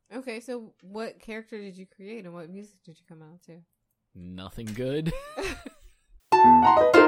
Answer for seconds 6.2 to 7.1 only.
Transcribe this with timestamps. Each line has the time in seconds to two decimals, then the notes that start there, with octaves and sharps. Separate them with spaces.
6.32 F#4 A5
6.44 E2
6.62 F#5 A#5 C6
6.77 B4 D#5
6.93 D#4 F4 A#4 C5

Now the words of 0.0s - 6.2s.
Okay, so what character did you create and what music did you come out to? Nothing good.